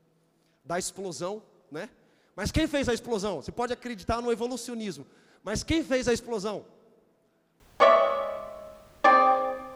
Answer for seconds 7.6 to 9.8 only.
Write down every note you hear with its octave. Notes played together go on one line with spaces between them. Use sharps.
G#3 C#5 D5 E5
C4 G#4 D5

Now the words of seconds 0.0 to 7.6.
da explosão, né? Mas quem fez a explosão? Você pode acreditar no evolucionismo, mas quem fez a explosão?